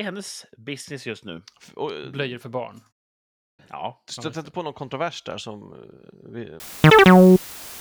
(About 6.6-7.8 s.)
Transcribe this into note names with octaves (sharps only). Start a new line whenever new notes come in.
D#3
A4
G4
F#3